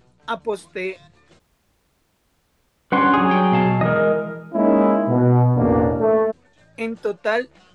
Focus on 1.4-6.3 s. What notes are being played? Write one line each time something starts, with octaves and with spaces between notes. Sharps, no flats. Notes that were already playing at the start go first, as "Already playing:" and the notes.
G3 C#4 D4 B4 F#5 C6
F#3 G#4
C#5 G5
B2 F5 A5
E3 G#3 A#4 D#5
G#3 A#3 C#4 D#4 E4
B2
A1 E2 B2 A#3 D4
A3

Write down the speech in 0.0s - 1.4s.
aposté